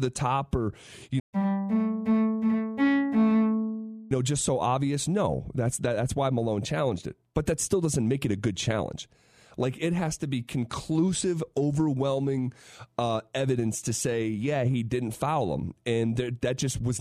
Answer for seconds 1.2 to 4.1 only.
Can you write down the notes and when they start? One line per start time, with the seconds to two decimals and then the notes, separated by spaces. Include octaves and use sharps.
1.34 G3
1.70 A3
2.06 A3
2.42 A3
2.78 C#4
3.13 A3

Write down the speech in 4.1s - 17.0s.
know just so obvious? No, that's that, that's why Malone challenged it. But that still doesn't make it a good challenge. Like it has to be conclusive, overwhelming uh, evidence to say, yeah, he didn't foul him, and there, that just was